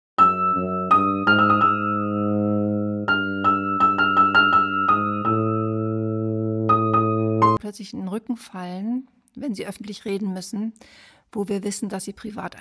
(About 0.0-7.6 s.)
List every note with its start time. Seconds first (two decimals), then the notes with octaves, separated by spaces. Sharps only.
0.18 F#2 E6
0.55 F#2
0.91 G2 D#6
1.27 G#2 F6
1.39 E6
1.50 D#6
1.61 G#2 E6
3.07 G2 F6
3.44 E6
3.80 G2 E6
3.98 F6
4.17 E6
4.35 F6
4.53 G2 E6
4.88 G#2 D#6
5.24 A2 E6
6.69 D#6
6.94 D#6
7.42 C6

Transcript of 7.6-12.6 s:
plötzlich in den Rücken fallen, wenn sie öffentlich reden müssen, wo wir wissen, dass sie privat